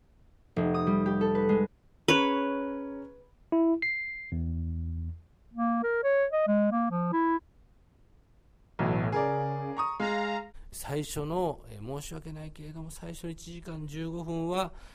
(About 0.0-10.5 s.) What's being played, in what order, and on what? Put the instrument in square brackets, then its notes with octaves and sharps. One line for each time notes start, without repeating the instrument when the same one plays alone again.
[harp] F1
D#6
G3
G4
A4
B4
G#3
[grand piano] C#4 G#4 A#5 [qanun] B4 C#5
[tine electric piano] E4
C7
E2
[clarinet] A#3
A#4
C#5
D#5
G#3
A#3
F3
E4
[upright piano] B1 [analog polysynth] A2 E3 F#3
[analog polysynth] C#3 [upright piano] G#4 A#4 D5
[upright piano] A#5 C#6 D#6
[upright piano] G#3 [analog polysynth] F5 A#5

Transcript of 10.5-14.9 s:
最初の、え申し訳ないけれども、最初1時間15分は、